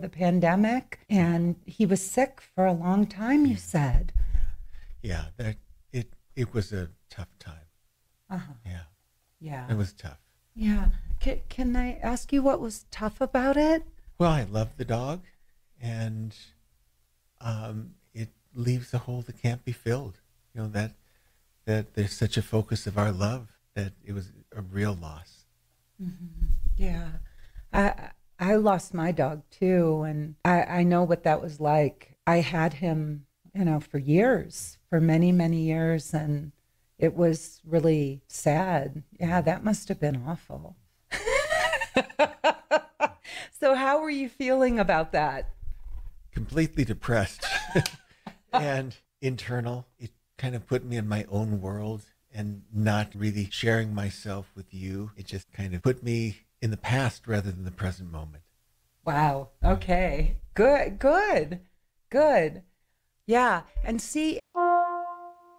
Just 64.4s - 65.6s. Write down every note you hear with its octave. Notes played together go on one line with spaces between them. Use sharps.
F4